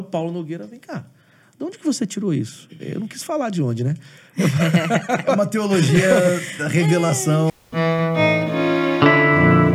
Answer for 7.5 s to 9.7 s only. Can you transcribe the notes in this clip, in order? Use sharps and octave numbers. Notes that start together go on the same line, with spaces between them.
E3
A2 D#4
C#4 D#4 F4
D3 E4
F2 A#2